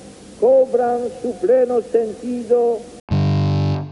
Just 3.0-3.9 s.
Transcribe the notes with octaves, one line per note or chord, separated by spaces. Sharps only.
G2 D3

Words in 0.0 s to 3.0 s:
cobran su pleno sentido